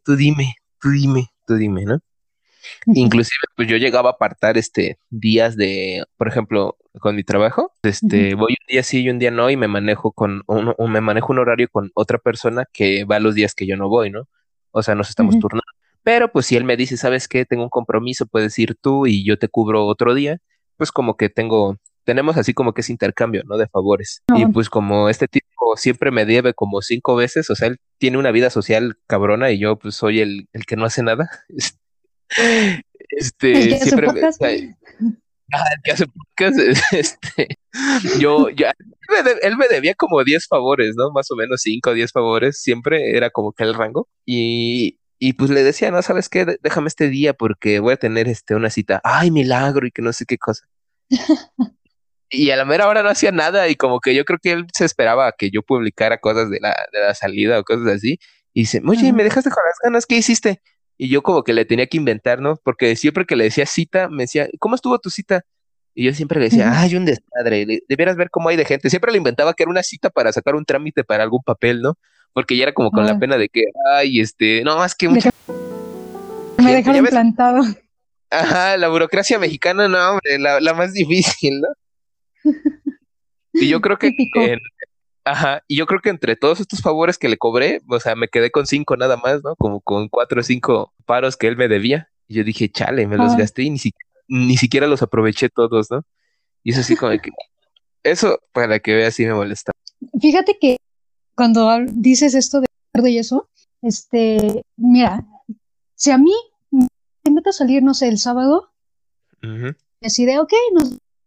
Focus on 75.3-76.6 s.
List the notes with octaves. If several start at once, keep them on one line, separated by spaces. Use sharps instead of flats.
F#2 E3 A3 B3 B4
A3 A4
F#4
G4
A4
E3 A3 G4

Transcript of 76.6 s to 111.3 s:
de que me plantado. Ajá, la burocracia mexicana, no, hombre, la, la más difícil, ¿no? Y yo creo que, ajá, y yo creo que entre todos estos favores que le cobré, o sea, me quedé con cinco nada más, ¿no? Como con cuatro o cinco paros que él me debía. Y yo dije, chale, me los gasté y ni, ni siquiera los aproveché todos, ¿no? Y eso así como que, eso para que vea sí me molesta. Fíjate que cuando dices esto de y eso, este, mira, si a mí me invita a salir, no sé, el sábado, y así de, ok, nos